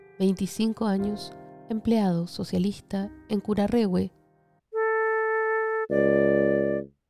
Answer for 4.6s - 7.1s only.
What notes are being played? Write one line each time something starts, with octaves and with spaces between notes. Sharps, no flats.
A4
C#2 D5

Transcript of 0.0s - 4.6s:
25 años, empleado socialista en Curarrehue.